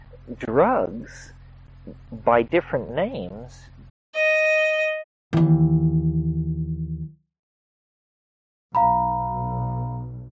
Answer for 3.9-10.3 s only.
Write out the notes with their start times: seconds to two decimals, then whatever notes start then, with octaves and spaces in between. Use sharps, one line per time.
4.15 D#5
5.33 D#2 E3
8.75 B1 F5 A#5 B5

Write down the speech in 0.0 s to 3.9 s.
drugs, by different names,